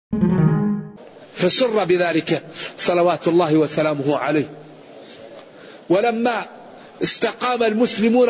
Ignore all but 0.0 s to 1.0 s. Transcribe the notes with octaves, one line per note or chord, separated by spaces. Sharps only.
G#3
F3
F#3
D#3
G#3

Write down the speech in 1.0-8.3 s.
فسر بذلك صلوات الله وسلامه عليه. ولما استقام المسلمون